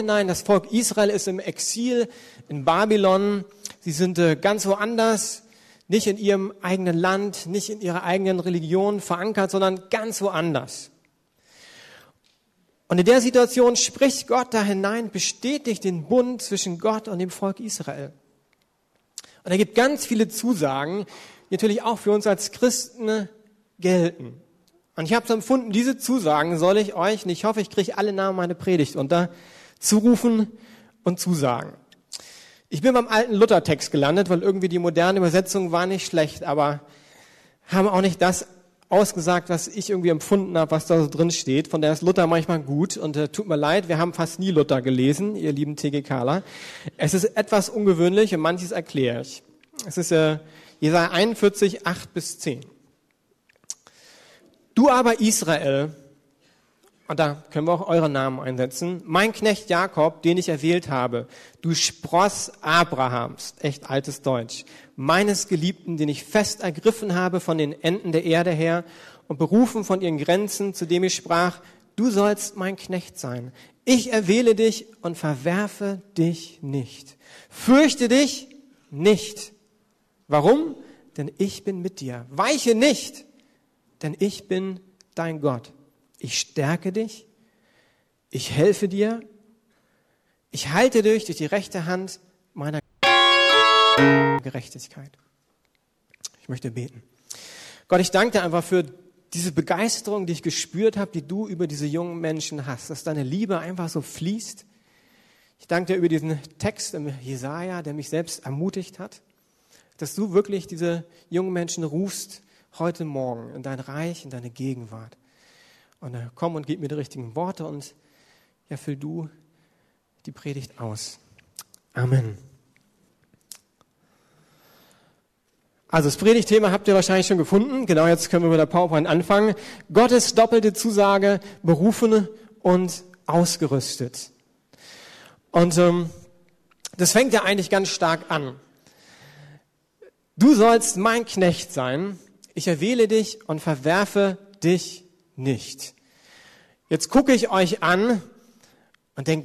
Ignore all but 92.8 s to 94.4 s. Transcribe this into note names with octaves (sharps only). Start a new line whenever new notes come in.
F4 G4 C#5
E4 A4
C#3 A#4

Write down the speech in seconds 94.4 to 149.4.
Gerechtigkeit. Ich möchte beten. Gott, ich danke dir einfach für diese Begeisterung, die ich gespürt habe, die du über diese jungen Menschen hast, dass deine Liebe einfach so fließt. Ich danke dir über diesen Text im Jesaja, der mich selbst ermutigt hat, dass du wirklich diese jungen Menschen rufst heute Morgen in dein Reich, in deine Gegenwart. Und äh, komm und gib mir die richtigen Worte und ja, füll du die Predigt aus. Amen. Also das Predigtthema habt ihr wahrscheinlich schon gefunden. Genau jetzt können wir mit der PowerPoint anfangen. Gottes doppelte Zusage, berufen und ausgerüstet. Und ähm, das fängt ja eigentlich ganz stark an. Du sollst mein Knecht sein. Ich erwähle dich und verwerfe dich nicht. Jetzt gucke ich euch an und denke,